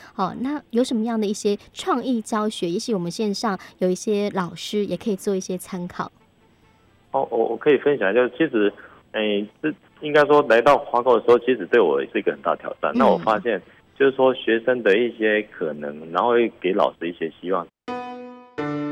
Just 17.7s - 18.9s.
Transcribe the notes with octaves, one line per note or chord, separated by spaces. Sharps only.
B3
D3 D4